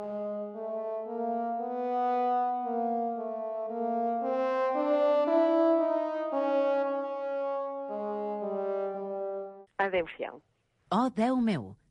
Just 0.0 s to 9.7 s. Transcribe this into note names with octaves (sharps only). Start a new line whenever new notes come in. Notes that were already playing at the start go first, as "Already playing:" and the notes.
Already playing: G#3
A3
A#3
B3
A#3
A3
A#3
C4
D4
E4
D#4
C#4
C#4
G#3
G3
G3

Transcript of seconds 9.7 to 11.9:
Adéu-siau. Oh, Déu meu,